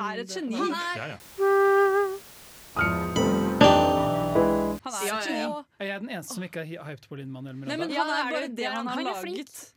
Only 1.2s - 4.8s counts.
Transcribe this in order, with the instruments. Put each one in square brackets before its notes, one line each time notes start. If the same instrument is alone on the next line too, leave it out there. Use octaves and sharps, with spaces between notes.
[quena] G4
[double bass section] E2 G#2 F3 [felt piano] D#6 F6 C#7
[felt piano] F1 C4 [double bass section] B2 F3 G3 [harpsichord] B5
[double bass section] F2 E3 [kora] D4 [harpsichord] D#4 G4
[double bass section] B1 E3
[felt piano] G#3 E4 B4